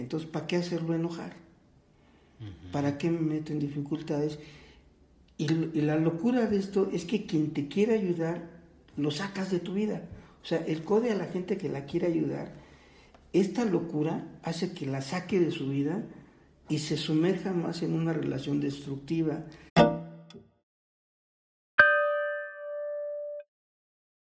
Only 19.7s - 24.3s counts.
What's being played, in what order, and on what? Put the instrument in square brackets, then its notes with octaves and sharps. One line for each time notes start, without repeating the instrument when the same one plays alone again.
[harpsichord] E3 A#3 D4
[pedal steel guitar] D5 D#6 G6